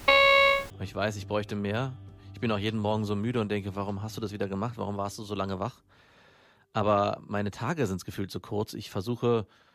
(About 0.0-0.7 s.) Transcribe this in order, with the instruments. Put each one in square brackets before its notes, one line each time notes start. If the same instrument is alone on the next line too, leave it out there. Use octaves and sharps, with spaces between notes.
[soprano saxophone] C#5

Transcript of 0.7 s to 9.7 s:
Ich weiß, ich bräuchte mehr. Ich bin auch jeden Morgen so müde und denke, warum hast du das wieder gemacht? Warum warst du so lange wach? Aber meine Tage sind gefühlt zu kurz. Ich versuche,